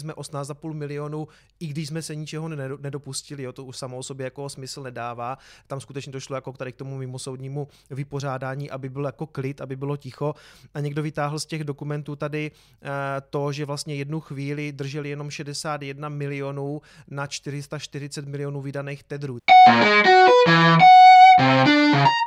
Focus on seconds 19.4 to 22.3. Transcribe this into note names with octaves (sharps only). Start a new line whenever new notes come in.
F#5
A#2
G#3
F#4
B4
E3
F#5
C3
D4
C#3
A#5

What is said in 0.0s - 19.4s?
jsme 18,5 milionů, i když jsme se ničeho nedopustili, jo, to už samo o sobě jako smysl nedává, tam skutečně to šlo jako tady k tomu mimosoudnímu vypořádání, aby byl jako klid, aby bylo ticho. A někdo vytáhl z těch dokumentů tady uh, to, že vlastně jednu jednu chvíli drželi jenom 61 milionů na 440 milionů vydaných tedrů,